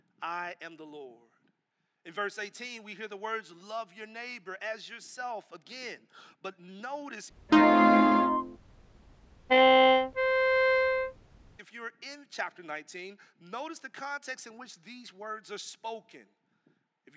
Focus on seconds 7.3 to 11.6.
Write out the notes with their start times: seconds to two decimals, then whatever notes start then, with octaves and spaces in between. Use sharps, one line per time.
7.52 A3 C4 C#4 D#4 F4 G#4 F5 C6
9.51 C4
10.17 C5